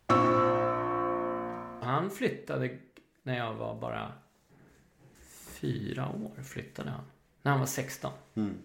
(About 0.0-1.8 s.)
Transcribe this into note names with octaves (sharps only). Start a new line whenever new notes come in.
A#1 C4 C#6 E6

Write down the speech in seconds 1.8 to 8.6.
han flyttade när jag var bara fyra år. Flyttade han. När han var 16.